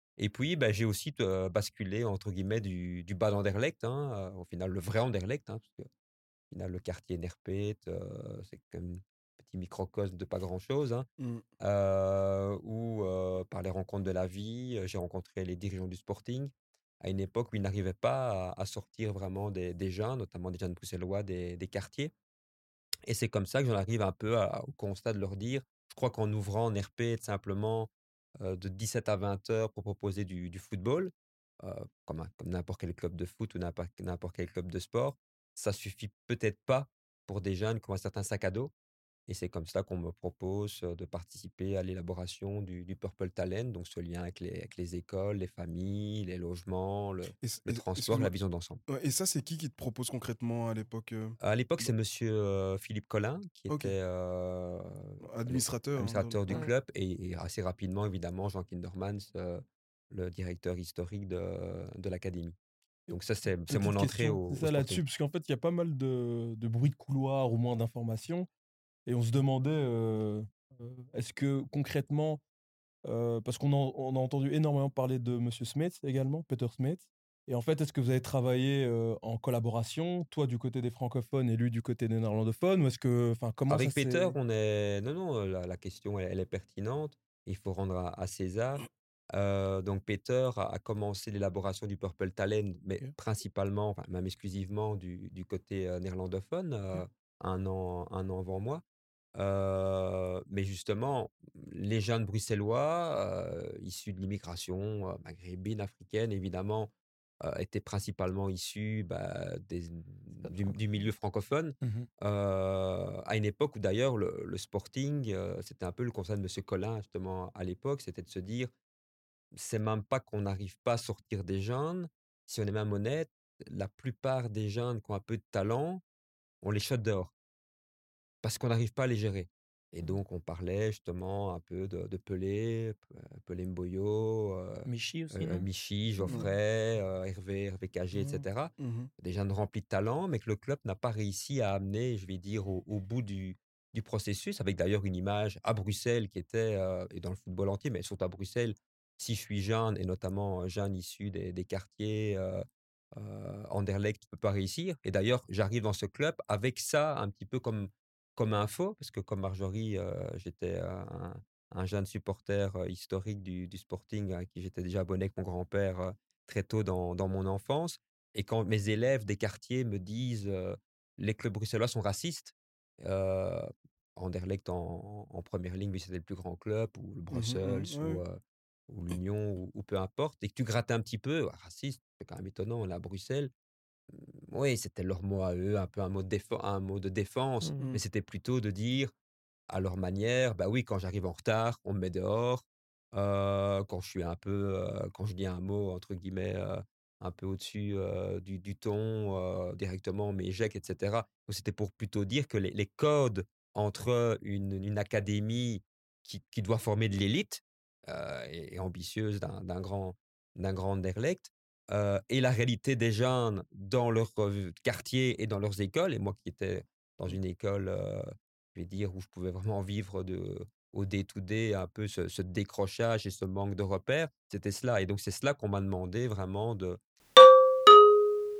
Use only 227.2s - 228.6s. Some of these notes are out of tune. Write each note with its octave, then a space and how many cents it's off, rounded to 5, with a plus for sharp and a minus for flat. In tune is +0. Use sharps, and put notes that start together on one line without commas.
C5 -5 D6 -30
G#4 +0 D#6 +15